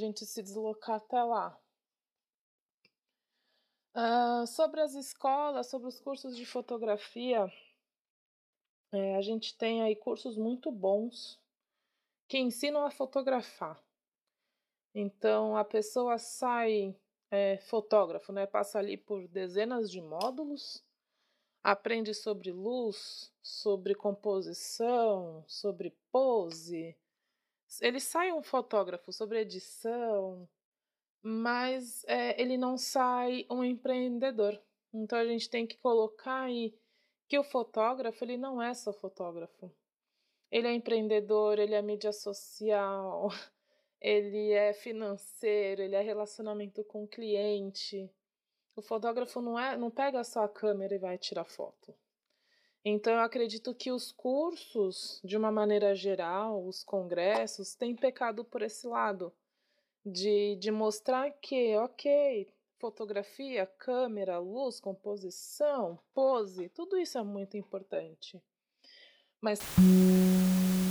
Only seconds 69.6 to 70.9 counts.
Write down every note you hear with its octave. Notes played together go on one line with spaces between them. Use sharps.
F#3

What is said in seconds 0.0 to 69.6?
gente se deslocar até lá. Uh, sobre as escolas, sobre os cursos de fotografia, é, a gente tem aí cursos muito bons que ensinam a fotografar. Então a pessoa sai é, fotógrafo, né? Passa ali por dezenas de módulos, aprende sobre luz, sobre composição, sobre pose. Ele sai um fotógrafo sobre edição, mas é, ele não sai um empreendedor. Então a gente tem que colocar aí que o fotógrafo ele não é só fotógrafo. Ele é empreendedor, ele é mídia social, ele é financeiro, ele é relacionamento com cliente. O fotógrafo não é, não pega só a câmera e vai tirar foto. Então eu acredito que os cursos, de uma maneira geral, os congressos, têm pecado por esse lado de, de mostrar que, ok, fotografia, câmera, luz, composição, pose, tudo isso é muito importante. Mas